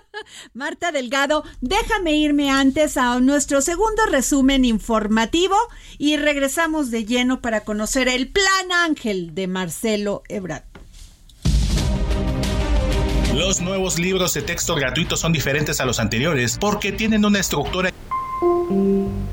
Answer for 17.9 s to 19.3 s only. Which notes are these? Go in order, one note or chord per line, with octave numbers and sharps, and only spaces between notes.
C6
F4
G3
G1